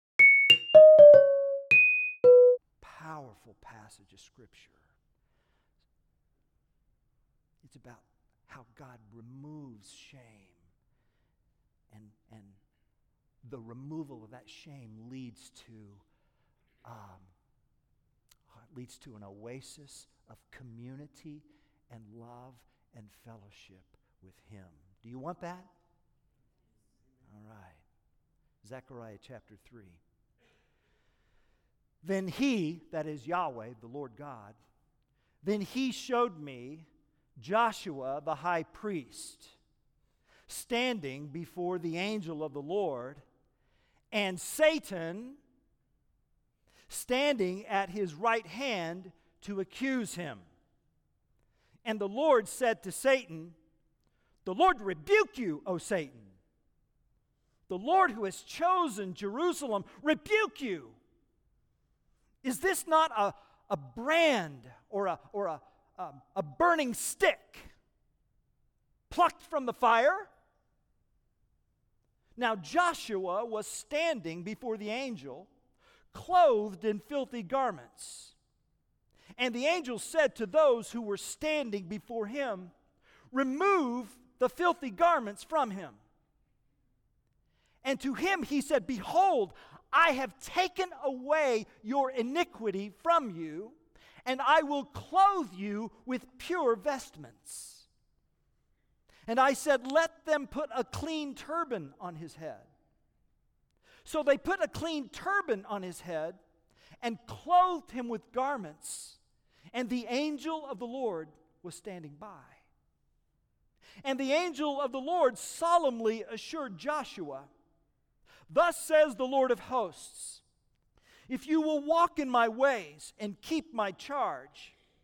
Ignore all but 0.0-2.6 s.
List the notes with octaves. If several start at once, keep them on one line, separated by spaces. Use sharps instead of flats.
C#7
F7
D#5
D5
C#5
D#7
B4